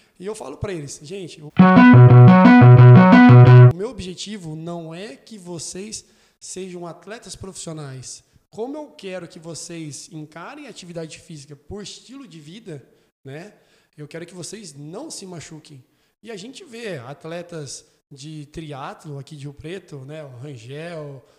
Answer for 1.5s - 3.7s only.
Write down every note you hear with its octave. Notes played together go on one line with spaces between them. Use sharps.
F#3
B3
B2
B2
F#3
B3
B2
B2
F#3
B3
B2
B2